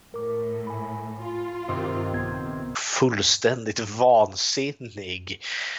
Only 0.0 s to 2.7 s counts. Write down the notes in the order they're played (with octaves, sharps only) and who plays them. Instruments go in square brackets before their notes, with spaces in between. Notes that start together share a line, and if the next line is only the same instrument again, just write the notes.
[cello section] A2 [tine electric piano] A#4 D6
[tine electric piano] G#5 B5
[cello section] F4
[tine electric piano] G2 [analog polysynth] C3 D#3 C4
[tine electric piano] A#1 B3 G#6